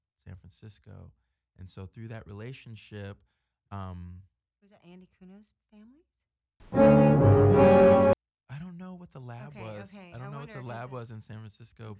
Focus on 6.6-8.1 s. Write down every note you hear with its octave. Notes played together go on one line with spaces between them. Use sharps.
D2 C#4
G#1 G2 C#3
F#1 G3 C#4